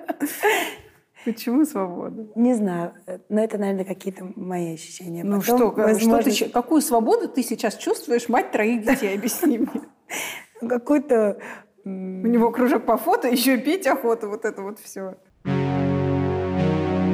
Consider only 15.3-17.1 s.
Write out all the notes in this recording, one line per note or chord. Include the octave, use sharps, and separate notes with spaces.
F#2 C#3 F#3
F#2 D#3 F#3